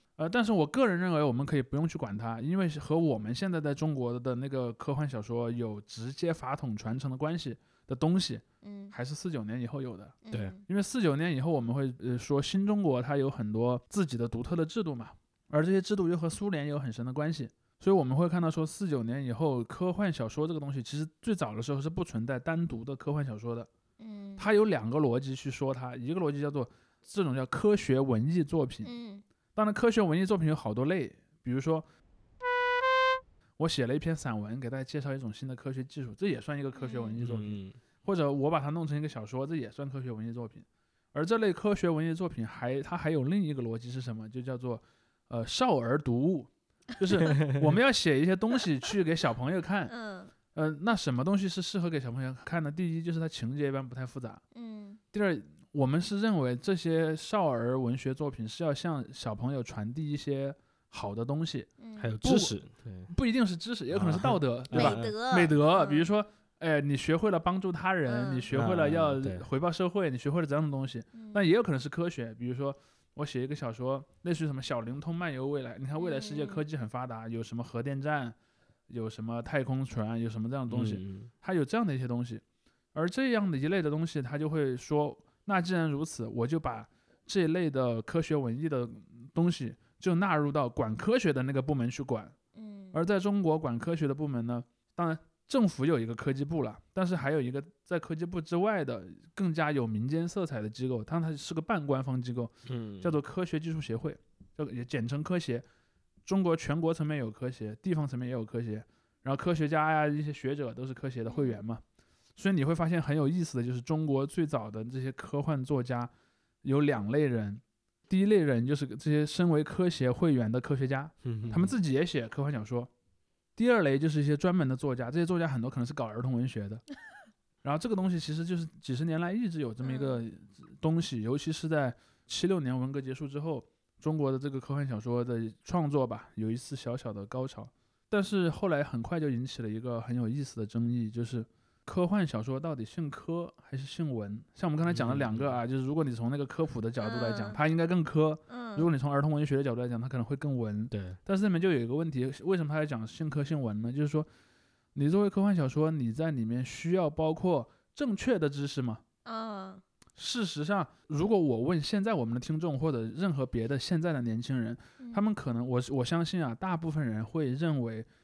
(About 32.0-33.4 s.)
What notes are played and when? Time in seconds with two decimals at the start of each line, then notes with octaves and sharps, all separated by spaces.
32.43 B4
32.82 C5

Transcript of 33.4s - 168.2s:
我写了一篇散文给大家介绍一种新的科学技术，这也算一个科学文艺作品。嗯或者我把它弄成一个小说，这也算科学文艺作品。而这类科学文艺作品还它还有另一个逻辑是什么？就叫做呃少儿读物，就是我们要写一些东西去给小朋友看。嗯呃，那什么东西是适合给小朋友看的？第一就是它情节一般不太复杂，嗯第二我们是认为这些少儿文学作品是要向小朋友传递一些好的东西，嗯还有知识，对，不一定是知识，也有可能是道德， 对吧？美德，美德，嗯比如说，哎，你学会了帮助他人，嗯你学会了要回报社会，你学会了这样的东西，嗯那也有可能是科学，比如说。我写一个小说，类似于什么小灵通漫游未来。你看，未来世界嗯科技很发达，有什么核电站，有什么太空船，有什么这样的东西，嗯它有这样的一些东西。而这样的一类的东西，他就会说，那既然如此，我就把这一类的科学文艺的东西就纳入到管科学的那个部门去管。嗯，而在中国管科学的部门呢，当然政府有一个科技部了，但是还有一个在科技部之外的更加有民间色彩的机构，它它是个半官方机构，嗯，叫做科学技术协会，叫也简称科协。中国全国层面有科协，地方层面也有科协，然后科学家呀、一些学者都是科协的会员嘛。所以你会发现很有意思的就是，中国最早的这些科幻作家有两类人，第一类人就是这些身为科协会员的科学家，嗯他们自己也写科幻小说。第二类就是一些专门的作家，这些作家很多可能是搞儿童文学的。然后这个东西其实就是几十年来一直有这么一个东西，尤其是在七六年文革结束之后，中国的这个科幻小说的创作吧，有一次小小的高潮。但是后来很快就引起了一个很有意思的争议，就是科幻小说到底姓科还是姓文？像我们刚才讲了两个啊，就是如果你从那个科普的角度来讲，嗯它应该更科；嗯，如果你从儿童文学的角度来讲，它可能会更文。对，但是里面就有一个问题，为什么他要讲姓科姓文呢？就是说，你作为科幻小说，你在里面需要包括正确的知识吗？嗯事实上，如果我问现在我们的听众或者任何别的现在的年轻人，嗯，他们可能我我相信啊，大部分人会认为